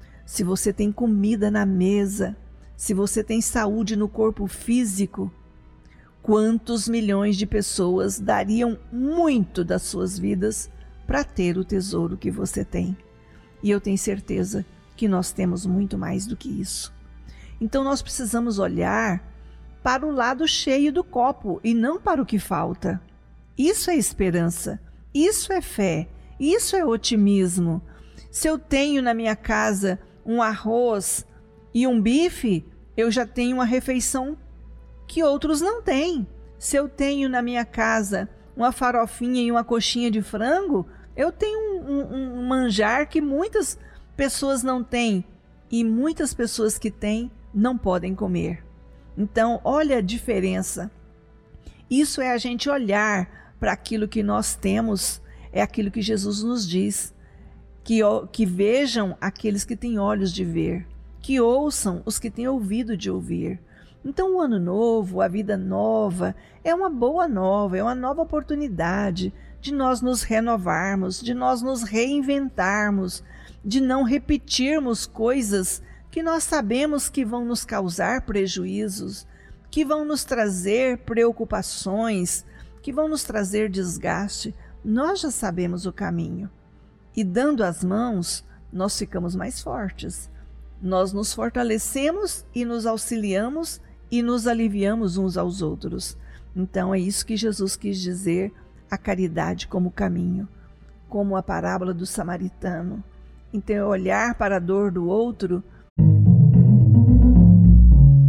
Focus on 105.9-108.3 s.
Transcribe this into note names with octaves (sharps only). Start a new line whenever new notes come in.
G#2 D#3
B2 F3
D#3
B2 F3
G#3
G#2
A#3
A#1 B3
B3
G#2 F3
A#1
C#3